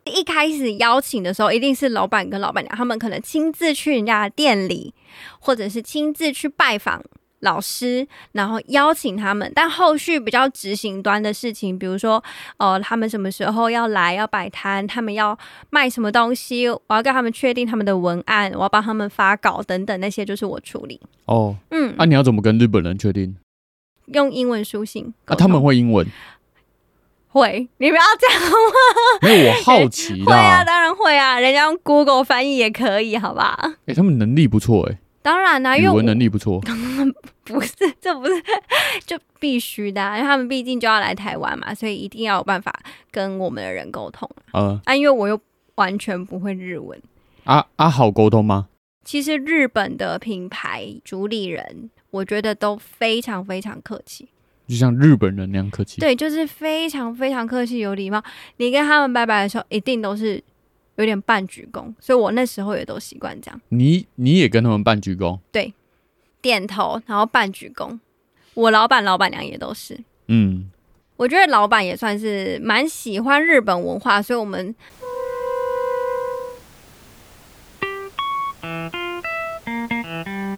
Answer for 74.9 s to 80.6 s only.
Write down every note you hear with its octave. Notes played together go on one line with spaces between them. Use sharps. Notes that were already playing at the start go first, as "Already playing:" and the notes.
B4 C5
G4
C#6
E3
F4
E5
A#3
A#3
E3
G3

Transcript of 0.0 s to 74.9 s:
一开始邀请的时候，一定是老板跟老板娘，他们可能亲自去人家的店里，或者是亲自去拜访老师，然后邀请他们。但后续比较执行端的事情，比如说，呃，他们什么时候要来要摆摊，他们要卖什么东西，我要跟他们确定他们的文案，我要帮他们发稿等等，那些就是我处理。哦，嗯，那、啊、你要怎么跟日本人确定？用英文书信啊？他们会英文？会，你不要这样吗？因为我好奇啦。会啊，当然会啊，人家用 Google 翻译也可以，好吧？哎、欸，他们能力不错哎、欸。当然啦、啊，语文能力不错。不是，这不是就必须的、啊，因为他们毕竟就要来台湾嘛，所以一定要有办法跟我们的人沟通。呃，啊，因为我又完全不会日文。啊啊，好沟通吗？其实日本的品牌主理人。我觉得都非常非常客气，就像日本人那样客气。对，就是非常非常客气，有礼貌。你跟他们拜拜的时候，一定都是有点半鞠躬，所以我那时候也都习惯这样。你你也跟他们半鞠躬？对，点头，然后半鞠躬。我老板、老板娘也都是。嗯，我觉得老板也算是蛮喜欢日本文化，所以我们